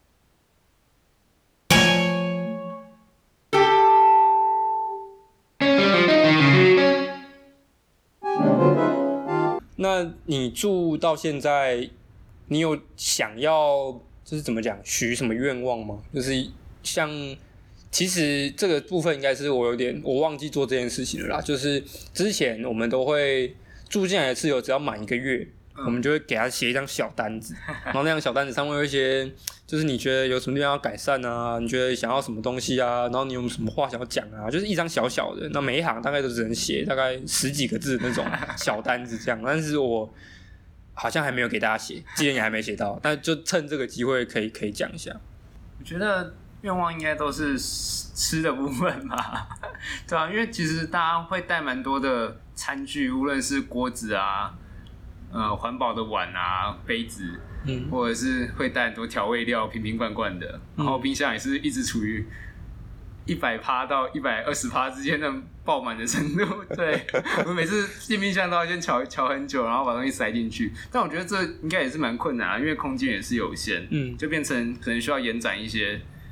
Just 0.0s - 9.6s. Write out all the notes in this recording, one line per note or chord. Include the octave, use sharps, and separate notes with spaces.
F3 A3 C#5 G#5
G4 A4
C#4
G3
F3
D#4
D#3
C#3
F#3
C#4
G4 G#5
C3 D#3 G#3 A#3 C#4 D4
D3 F#3 B3 F4 C5
D#4 F4 G#4 B4 E5
C#4
D#3 F4 G4 F5 A5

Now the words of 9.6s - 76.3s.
那你住到现在，你有想要就是怎么讲许什么愿望吗？就是像其实这个部分应该是我有点我忘记做这件事情了啦。就是之前我们都会住进来的室友只要满一个月。我们就会给他写一张小单子， 然后那张小单子上面有一些，就是你觉得有什么地方要改善啊？你觉得想要什么东西啊？然后你有什么话想要讲啊？就是一张小小的，那每一行大概都只能写大概十几个字那种小单子这样。但是我好像还没有给大家写，今天也还没写到，但就趁这个机会可以可以讲一下。我觉得愿望应该都是吃的部分吧？对啊，因为其实大家会带蛮多的餐具，无论是锅子啊，呃，环保的碗啊、杯子，嗯，或者是会带很多调味料，瓶瓶罐罐的，然后冰箱也是一直处于。一百趴到一百二十趴之间的爆满的程度，对。我每次进冰箱都要先瞧瞧很久，然后把东西塞进去。但我觉得这应该也是蛮困难啊，因为空间也是有限，嗯，就变成可能需要延展一些，